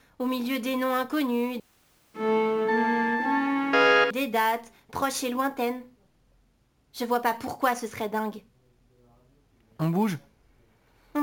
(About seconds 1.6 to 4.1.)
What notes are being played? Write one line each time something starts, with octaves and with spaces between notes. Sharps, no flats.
A3 A4
A#3 A5
C#4
G#4 B4 D#5 F5